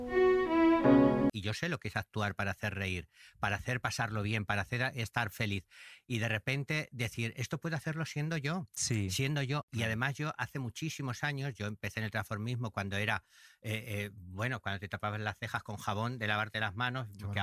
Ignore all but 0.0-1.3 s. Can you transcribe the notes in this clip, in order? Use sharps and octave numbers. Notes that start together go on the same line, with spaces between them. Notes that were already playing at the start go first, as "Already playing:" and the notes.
Already playing: B3
F#4
E4
C#2 B2 G#3 C#4